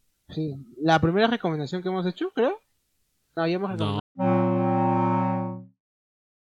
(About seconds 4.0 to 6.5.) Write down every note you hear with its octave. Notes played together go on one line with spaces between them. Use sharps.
A#2 F#3 C4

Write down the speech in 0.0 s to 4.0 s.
Sí. La primera recomendación que hemos hecho, creo. No, ya hemos recomendado.